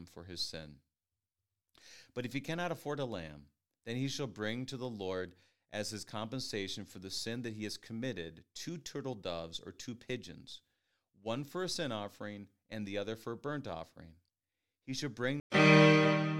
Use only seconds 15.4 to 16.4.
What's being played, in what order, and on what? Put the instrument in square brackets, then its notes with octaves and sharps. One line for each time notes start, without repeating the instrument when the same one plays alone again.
[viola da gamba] D#3 G3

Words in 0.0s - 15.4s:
for his sin. But if he cannot afford a lamb, then he shall bring to the Lord as his compensation for the sin that he has committed two turtle doves or two pigeons, one for a sin offering and the other for a burnt offering. He shall bring